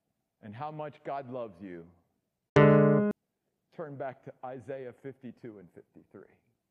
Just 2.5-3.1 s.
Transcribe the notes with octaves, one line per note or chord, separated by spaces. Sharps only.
D3 G#3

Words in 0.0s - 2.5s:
and how much God loves you,